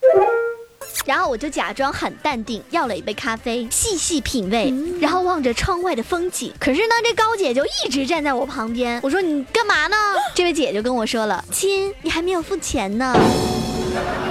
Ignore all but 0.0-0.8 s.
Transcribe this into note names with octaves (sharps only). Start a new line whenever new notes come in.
C5
E5
G4
G#5
A#4